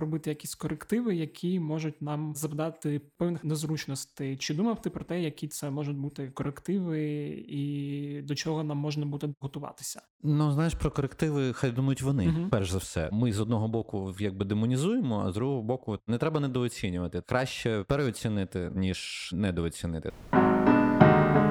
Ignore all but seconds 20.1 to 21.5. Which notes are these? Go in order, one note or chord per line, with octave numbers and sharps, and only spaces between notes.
G#1 G#2 F#3
B2 G#3 D4
D#2 D3 G#3 D#4 F#4
D3 G#3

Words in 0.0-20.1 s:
робити якісь корективи, які можуть нам завдати певних незручностей. Чи думав ти про те, які це можуть бути корективи, і до чого нам можна буде готуватися? Ну знаєш, про корективи, хай думають вони. uh Перш за все, ми з одного боку якби демонізуємо, а з другого боку не треба недооцінювати. Краще переоцінити ніж недооцінити,